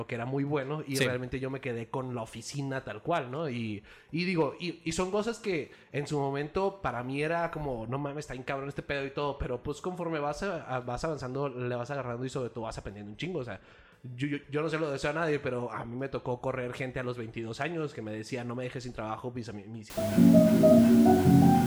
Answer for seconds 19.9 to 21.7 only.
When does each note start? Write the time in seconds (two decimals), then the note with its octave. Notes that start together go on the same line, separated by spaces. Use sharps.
19.97 G#2 E5
20.15 F3 A#3 C#4
20.33 A2 D#5
20.51 E3 G3 C4
20.63 D#5
20.69 A#2 E5
20.87 F#3 A#3 D4
21.05 F#2 F#5
21.24 C#3 F3 A3 C#4
21.42 B2 G5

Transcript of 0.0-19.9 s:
lo que era muy bueno, y Sí. realmente yo me quedé con la oficina tal cual, ¿no? Y, y digo, y, y son cosas que en su momento para mí era como, no mames, está bien cabrón este pedo y todo, pero pues conforme vas, a- vas avanzando, le vas agarrando y sobre todo vas aprendiendo un chingo, o sea. Yo, yo, yo no se lo deseo a nadie, pero a mí me tocó correr gente a los 22 años que me decía, no me dejes sin trabajo, mis, mis